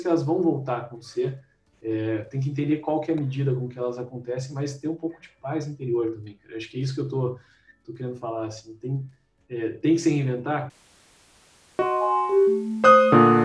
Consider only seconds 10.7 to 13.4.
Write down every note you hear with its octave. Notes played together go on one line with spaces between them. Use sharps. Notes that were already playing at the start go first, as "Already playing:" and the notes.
F#4 D#5 C6
G#5 C6
G4
A3
C5 D#6 F#6
A#2 D3